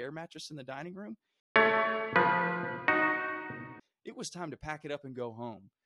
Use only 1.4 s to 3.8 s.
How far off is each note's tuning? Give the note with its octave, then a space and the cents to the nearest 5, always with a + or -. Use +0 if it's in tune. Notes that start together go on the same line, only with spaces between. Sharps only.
A3 +0 C#5 +25
F3 +5 B4 -25
D#4 +0 F#4 +0